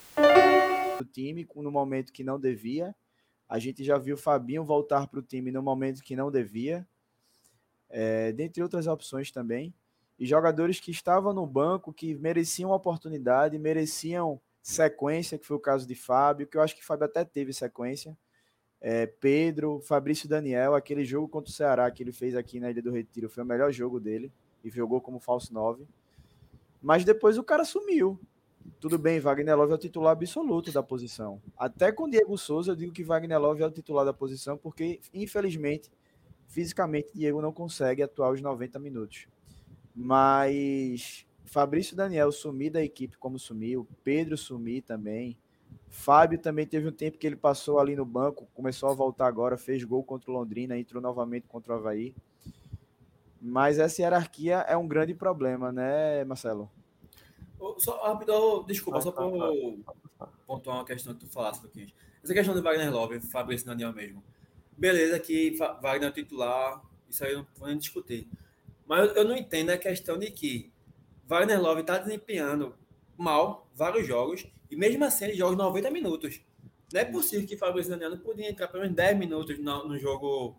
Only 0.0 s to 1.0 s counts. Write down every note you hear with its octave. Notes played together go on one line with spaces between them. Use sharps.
D4
D5
F5
F#4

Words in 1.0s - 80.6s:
o time no momento que não devia, a gente já viu o Fabinho voltar para o time no momento que não devia, é, dentre outras opções também e jogadores que estavam no banco, que mereciam oportunidade, mereciam sequência, que foi o caso de Fábio, que eu acho que Fábio até teve sequência. É, Pedro, Fabrício Daniel, aquele jogo contra o Ceará que ele fez aqui na Ilha do Retiro, foi o melhor jogo dele e jogou como falso 9. Mas depois o cara sumiu. Tudo bem, Wagner Love é o titular absoluto da posição. Até com Diego Souza eu digo que Wagner Love é o titular da posição, porque infelizmente, fisicamente, Diego não consegue atuar os 90 minutos. Mas Fabrício Daniel sumir da equipe como sumiu, Pedro sumir também. Fábio também teve um tempo que ele passou ali no banco, começou a voltar agora, fez gol contra o Londrina, entrou novamente contra o Havaí. Mas essa hierarquia é um grande problema, né, Marcelo? Só rápido, desculpa, só para pontuar uma questão que tu falaste, Luquinhas. Essa questão do Wagner Love, Fabrício Daniel mesmo. Beleza, que Wagner é titular, isso aí eu não vou nem discutir. Mas eu não entendo a questão de que Wagner Love está desempenhando mal vários jogos e mesmo assim ele joga 90 minutos. Não é possível que Fabrício Daniel não podia entrar pelo menos 10 minutos no, no, jogo,